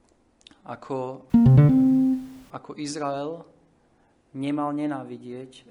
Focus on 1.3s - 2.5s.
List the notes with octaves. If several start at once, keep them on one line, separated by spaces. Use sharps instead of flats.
A#3
C3
D3
C4